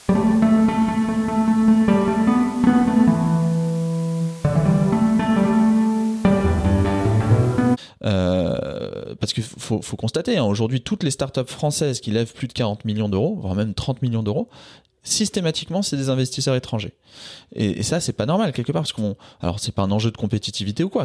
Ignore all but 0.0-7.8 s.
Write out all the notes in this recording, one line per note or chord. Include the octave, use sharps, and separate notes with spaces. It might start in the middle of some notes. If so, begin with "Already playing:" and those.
G3
A3
A3
A3
A3
A3
A3
A3
A3
G3
A3
B3
A3
B3
A3
E3
D3
E3
G3
A3
A3
G3
A3
G3
E2
G2
G2
A2
A2
B2
B3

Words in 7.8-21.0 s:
Euh, parce qu'il faut, faut, constater, hein, aujourd'hui, toutes les startups françaises qui lèvent plus de 40 millions d'euros, voire même 30 millions d'euros, systématiquement, c'est des investisseurs étrangers. Et, et ça, c'est pas normal quelque part, parce qu'on, alors c'est pas un enjeu de compétitivité ou quoi.